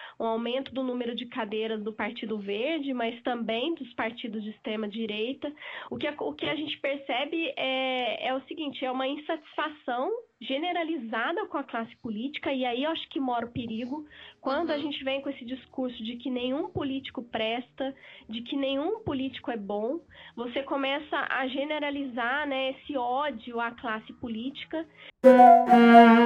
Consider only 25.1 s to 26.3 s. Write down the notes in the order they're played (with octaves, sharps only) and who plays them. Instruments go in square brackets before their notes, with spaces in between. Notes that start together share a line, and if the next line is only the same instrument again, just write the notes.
[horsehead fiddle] B3 [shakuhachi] C5
[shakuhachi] F#5
F5
[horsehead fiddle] A#3 [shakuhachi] F#5
[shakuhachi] F5